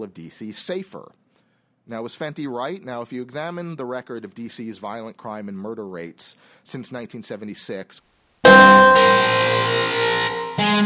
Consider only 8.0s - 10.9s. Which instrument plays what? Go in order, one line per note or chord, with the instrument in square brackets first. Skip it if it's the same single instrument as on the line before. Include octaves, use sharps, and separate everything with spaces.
[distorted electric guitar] B1 G2 [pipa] C4
[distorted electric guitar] A#4 C5
G#3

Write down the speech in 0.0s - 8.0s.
of DC safer. Now, was Fenty right? Now, if you examine the record of DC's violent crime and murder rates since 1976,